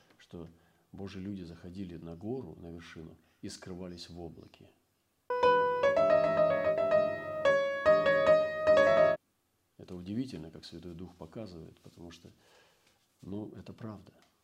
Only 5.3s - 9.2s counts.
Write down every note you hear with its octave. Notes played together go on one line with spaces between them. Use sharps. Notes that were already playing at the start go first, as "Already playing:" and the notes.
Already playing: B4
B4
C#5
E5
D#5
E5
D#5
C#5
D#5
E5
D#5
C#5
D#5
C#5
D#5
D#5
C#5
E5
D#5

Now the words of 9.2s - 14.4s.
Это удивительно, как Святой Дух показывает, потому что ну, это правда.